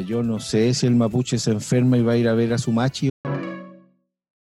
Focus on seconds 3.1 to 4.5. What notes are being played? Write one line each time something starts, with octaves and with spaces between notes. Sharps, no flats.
C#3 F#3 B3 E4 C#5
D5
C#5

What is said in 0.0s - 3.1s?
yo no sé si el mapuche se enferma y va a ir a ver a su machi